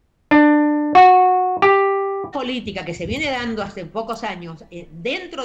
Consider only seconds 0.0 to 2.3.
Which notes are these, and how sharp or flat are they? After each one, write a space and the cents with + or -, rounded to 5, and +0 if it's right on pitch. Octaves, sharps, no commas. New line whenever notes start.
D4 +20
F#4 -15
G4 +5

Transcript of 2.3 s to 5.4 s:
política que se viene dando hace pocos años eh, dentro